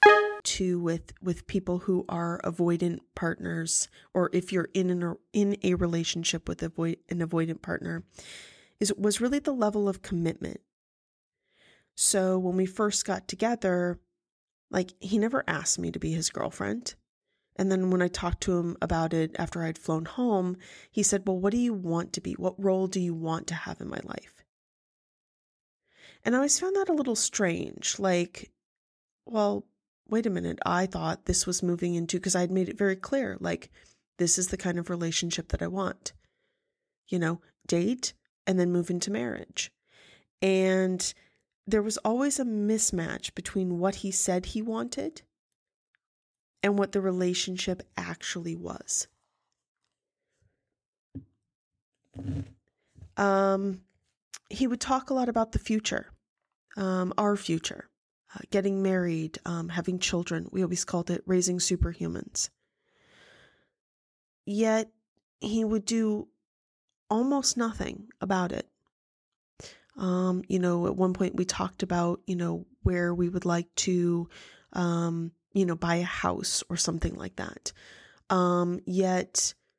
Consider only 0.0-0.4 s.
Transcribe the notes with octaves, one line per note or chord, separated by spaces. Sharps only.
G#4 D#5 G#5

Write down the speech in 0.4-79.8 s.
too, with with people who are avoidant partners, or if you're in an in a relationship with avoid, an avoidant partner, is was really the level of commitment. So when we first got together, like he never asked me to be his girlfriend. And then when I talked to him about it after I'd flown home, he said, Well, what do you want to be? What role do you want to have in my life? And I always found that a little strange. Like, well, wait a minute. I thought this was moving into, because I'd made it very clear, like, this is the kind of relationship that I want. You know, date and then move into marriage. And there was always a mismatch between what he said he wanted and what the relationship actually was. Um, he would talk a lot about the future, um, our future, uh, getting married, um, having children. We always called it raising superhumans. Yet he would do almost nothing about it. Um, you know, at one point we talked about, you know, where we would like to, um, you know, buy a house or something like that. Um, yet